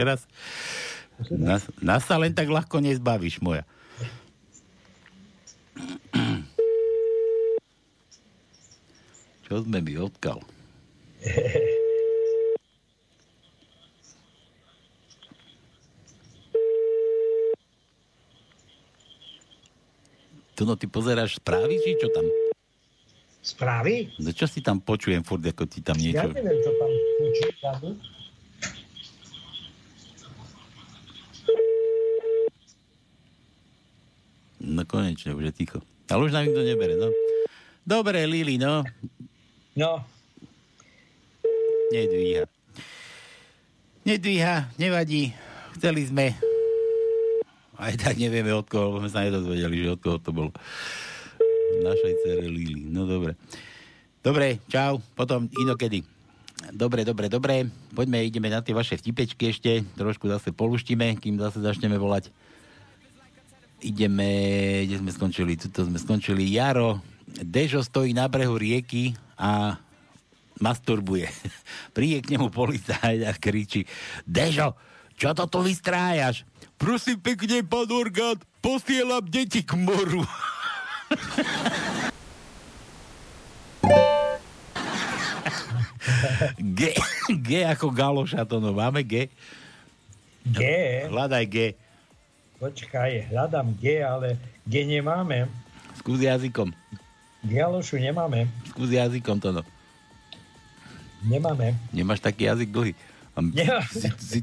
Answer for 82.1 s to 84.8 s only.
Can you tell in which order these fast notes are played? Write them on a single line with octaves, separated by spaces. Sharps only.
G#5 F5 D5 A5 C5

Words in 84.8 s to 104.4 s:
G, G ako galoša to no. Máme G? G. Hľadaj G. Počkaj, hľadám G, ale G nemáme. Skús jazykom. Galošu nemáme. Skús jazykom to no. Nemáme. Nemáš taký jazyk dlhý. Si, si